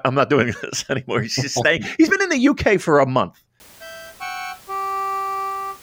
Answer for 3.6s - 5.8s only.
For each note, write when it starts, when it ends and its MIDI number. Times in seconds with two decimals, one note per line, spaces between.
3.81 4.09 76
3.81 4.09 91
4.21 4.51 78
4.21 4.51 79
4.21 4.51 85
4.21 4.51 88
4.69 5.71 67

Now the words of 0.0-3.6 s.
I'm not doing this anymore." He's just staying. He's been in the UK for a month.